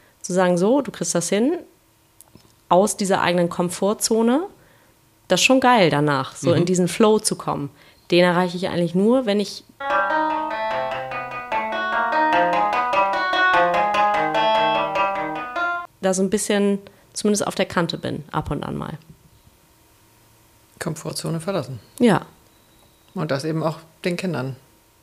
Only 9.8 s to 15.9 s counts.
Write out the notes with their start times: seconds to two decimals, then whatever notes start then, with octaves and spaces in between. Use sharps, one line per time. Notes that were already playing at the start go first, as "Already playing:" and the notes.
Already playing: C#4
9.90 G3
10.10 D#4
10.30 A3
10.50 A3
10.71 C3
10.91 C3
11.11 B3
11.31 B3
11.52 A3
11.72 F#4
11.92 A#3
12.12 D#4
12.33 F3
12.53 G#3
12.73 B3
12.93 G3
13.13 F#4
13.33 F#4
13.54 F3
13.74 G#3
13.94 G#3
14.14 D#3
14.34 A3
14.55 D#3
14.75 G3
14.95 G3
15.15 D#3
15.35 B3
15.56 F4